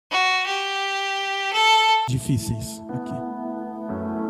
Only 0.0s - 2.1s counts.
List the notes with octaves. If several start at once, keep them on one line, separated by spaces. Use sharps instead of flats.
F#4
G4
A4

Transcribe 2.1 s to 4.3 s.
difíceis aqui?